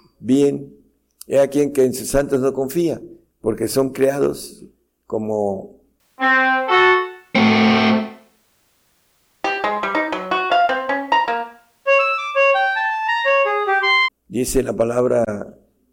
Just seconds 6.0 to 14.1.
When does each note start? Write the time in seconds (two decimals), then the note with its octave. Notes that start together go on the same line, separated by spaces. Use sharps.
6.20 C4
6.68 F#4 A4
7.35 A3 C4 F#4
9.44 G4
9.64 G#3
9.83 G3
9.95 D#4
10.12 F#3
10.31 F#4
10.51 F5
10.69 C4
10.89 C#4
11.12 A#5
11.28 A#3
11.87 C#5
11.99 E6
12.18 D6
12.36 C#5
12.55 G5
12.76 A5
13.08 A#5
13.25 C#5
13.46 G#4
13.67 G4
13.83 C6